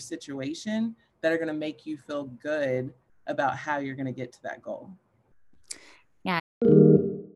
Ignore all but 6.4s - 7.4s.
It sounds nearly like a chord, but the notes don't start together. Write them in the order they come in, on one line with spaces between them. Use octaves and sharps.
A#3 G#3 D#3 G3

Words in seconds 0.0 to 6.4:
situation that are going to make you feel good about how you're going to get to that goal. Yeah.